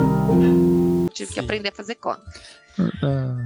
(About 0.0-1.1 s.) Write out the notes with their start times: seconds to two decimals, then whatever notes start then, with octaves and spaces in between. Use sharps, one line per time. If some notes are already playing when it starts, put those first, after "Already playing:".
Already playing: C2 C3 D#3 G3 A#4
0.28 F2 F3 A#4